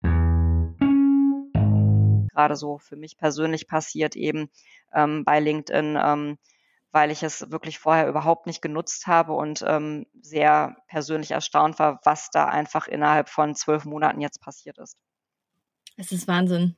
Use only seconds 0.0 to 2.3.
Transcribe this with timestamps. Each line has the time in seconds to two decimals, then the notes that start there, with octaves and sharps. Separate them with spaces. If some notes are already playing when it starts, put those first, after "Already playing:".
0.04 E2
0.81 C#4
1.55 G#1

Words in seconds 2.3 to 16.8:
gerade so für mich persönlich passiert eben ähm, bei LinkedIn. Ähm, weil ich es wirklich vorher überhaupt nicht genutzt habe und ähm, sehr persönlich erstaunt war, was da einfach innerhalb von zwölf Monaten jetzt passiert ist. Es ist Wahnsinn,